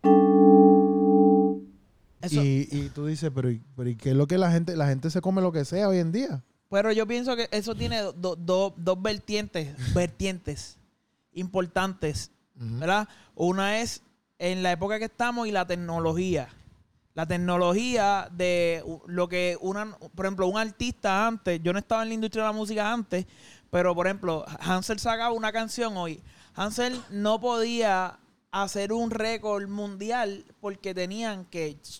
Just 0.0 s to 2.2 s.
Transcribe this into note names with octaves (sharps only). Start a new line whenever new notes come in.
G3 C#4 D4 A4 G5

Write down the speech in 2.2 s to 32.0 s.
Eso- Y, y tú dices, pero, ¿y- pero ¿y qué es lo que la gente, la gente se come lo que sea hoy en día? Pero yo pienso que eso tiene do- do- do- dos vertientes, vertientes importantes. ¿verdad? Una es en la época que estamos y la tecnología. La tecnología de lo que una, por ejemplo, un artista antes, yo no estaba en la industria de la música antes, pero por ejemplo, Hansel sacaba una canción hoy. Hansel no podía hacer un récord mundial porque tenían que